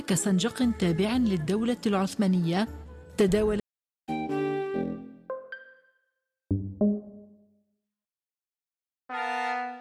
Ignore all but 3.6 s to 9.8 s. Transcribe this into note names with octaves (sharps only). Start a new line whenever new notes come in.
D#2 G5
D3 G4
F1
C5
G6
G2
G#3
B3 A#4 F5 A5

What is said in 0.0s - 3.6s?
كسنجق تابع للدولة العثمانية تداول